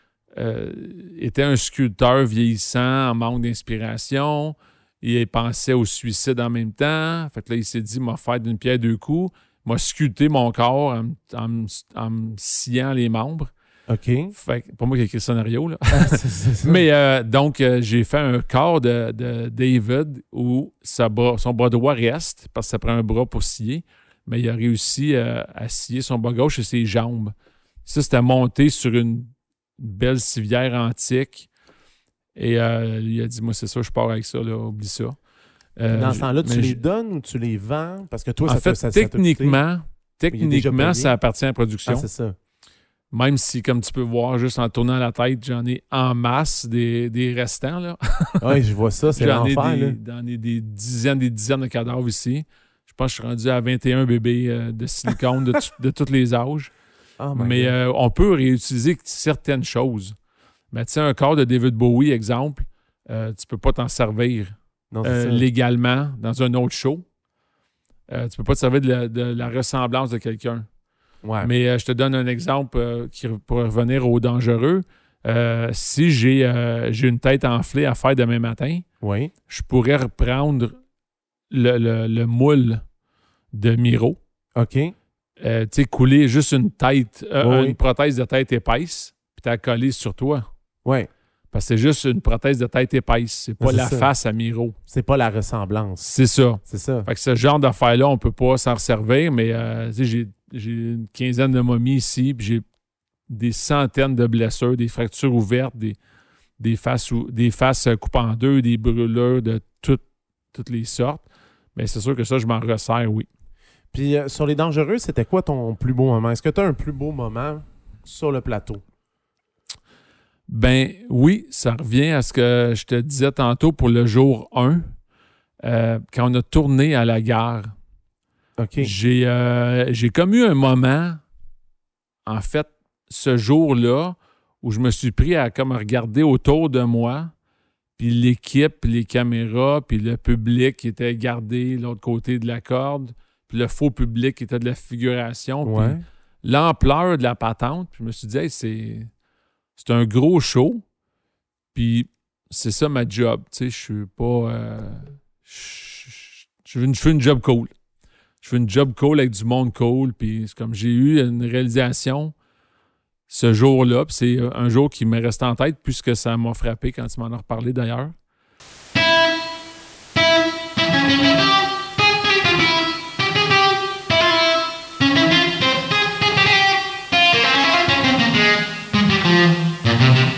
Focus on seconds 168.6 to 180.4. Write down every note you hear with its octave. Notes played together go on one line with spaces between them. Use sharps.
E4
E4
E4
C#4
C#4
E4
G4
G#4
G#4
G4
F4
E4
G4
G#4
G4
E4
F4
E4
C#4
E4
F4
C4
G#4
G#4
G4
G#4
G4
F4
A#3
C4
C#4
E4
F4
C#4
C4
A#3
G#3
G#3
G3
F3
A#2
C3
C3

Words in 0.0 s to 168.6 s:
euh, était un sculpteur vieillissant, en manque d'inspiration. Il pensait au suicide en même temps. Fait que là, il s'est dit, m'a fait d'une pierre deux coups, m'a sculpté mon corps en, en me sciant les membres. OK. Fait que, pas moi qui ai écrit le scénario, là. Ah, c'est- c'est ça. Mais euh, donc, euh, j'ai fait un corps de, de David où sa bras- son bras droit reste, parce que ça prend un bras pour scier, mais il a réussi à scier son bras gauche et ses jambes. Ça, c'était monté sur une belle civière antique. Et euh, il a dit, moi, c'est ça, je pars avec ça, là, oublie ça. Euh, Dans ce temps-là, tu les j'ai- donne ou tu les vends? Parce que toi, En ça fait, te- ça- ça techniquement, déjà techniquement, ça appartient à la production. Ah, c'est ça. Même si, comme tu peux voir, juste en tournant la tête, j'en ai en masse des, des restants. Là. Oui, je vois ça, c'est l'enfer. j'en ai des dizaines des dizaines de cadavres ici. Je pense que je suis rendu à 21 bébés euh, de silicone de, de tous les âges. Oh Mais euh, on peut réutiliser certaines choses. Mais tu sais, un corps de David Bowie, exemple, euh, tu peux pas t'en servir Non, euh, légalement dans un autre show. Euh, tu peux pas te servir de la, de la ressemblance de quelqu'un. Ouais. Mais je te donne un exemple qui pourrait revenir au dangereux. Si j'ai j'ai une tête enflée à faire demain matin, Oui. je pourrais reprendre le, le- le moule de Miro, OK. Euh, tu sais, couler juste une tête, euh, Oui, une oui. prothèse de tête épaisse, puis t'as collé sur toi. Ouais. Parce que c'est juste une prothèse de tête épaisse, c'est pas la ça. face à Miro. C'est pas la ressemblance. C'est ça. C'est ça. Fait que ce genre d'affaires-là, on peut pas s'en servir, mais euh, j'ai, j'ai une quinzaine de momies ici, puis j'ai des centaines de blessures, des fractures ouvertes, des, des faces, ou- des faces coupées en deux, des brûlures de toutes, toutes les sortes. Mais c'est sûr que ça, je m'en resserre, oui. Puis euh, sur les dangereux, c'était quoi ton plus beau moment? Est-ce que tu as un plus beau moment sur le plateau? Ben oui, ça revient à ce que je te disais tantôt pour le jour 1, euh, quand on a tourné à la gare. OK. J'ai euh, j'ai comme eu un moment, en fait, ce jour-là, où je me suis pris à comme regarder autour de moi, puis l'équipe, les caméras, puis le public qui était gardé de l'autre côté de la corde, le faux public qui était de la figuration, puis Ouais. l'ampleur de la patente. Puis je me suis dit, Hey, c'est c'est un gros show, puis c'est ça ma job. Tu sais, je suis pas. euh, je- je je fais une- je fais une job cool. Je fais une job cool avec du monde cool, puis c'est comme j'ai eu une réalisation ce jour-là, puis c'est un jour qui me reste en tête puisque ça m'a frappé quand tu m'en as reparlé d'ailleurs.